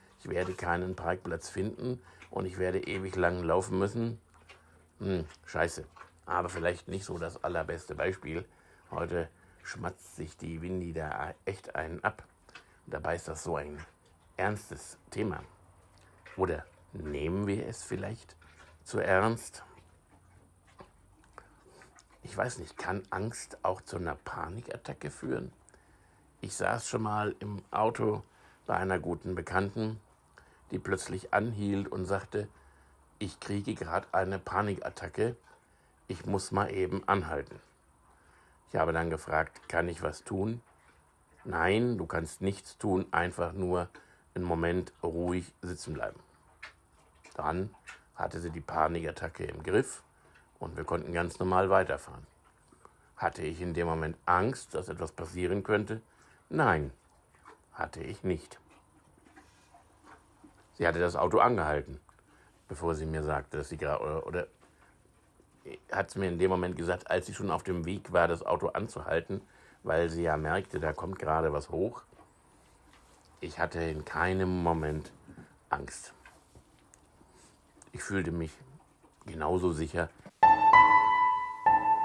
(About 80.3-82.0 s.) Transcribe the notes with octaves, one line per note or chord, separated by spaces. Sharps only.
A5
B5
A5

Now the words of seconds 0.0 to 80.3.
ich werde keinen Parkplatz finden und ich werde ewig lang laufen müssen, hm, scheiße. Aber vielleicht nicht so das allerbeste Beispiel. Heute schmatzt sich die Windy da echt einen ab. Dabei ist das so ein ernstes Thema. Oder nehmen wir es vielleicht zu ernst? Ich weiß nicht, kann Angst auch zu einer Panikattacke führen? Ich saß schon mal im Auto bei einer guten Bekannten, die plötzlich anhielt und sagte, ich kriege gerade eine Panikattacke, ich muss mal eben anhalten. Ich habe dann gefragt, kann ich was tun? Nein, du kannst nichts tun, einfach nur einen Moment ruhig sitzen bleiben. Dann hatte sie die Panikattacke im Griff und wir konnten ganz normal weiterfahren. Hatte ich in dem Moment Angst, dass etwas passieren könnte? Nein, hatte ich nicht. Sie hatte das Auto angehalten, bevor sie mir sagte, dass sie gerade, oder, oder hat sie mir in dem Moment gesagt, als sie schon auf dem Weg war, das Auto anzuhalten, weil sie ja merkte, da kommt gerade was hoch. Ich hatte in keinem Moment Angst. Ich fühlte mich genauso sicher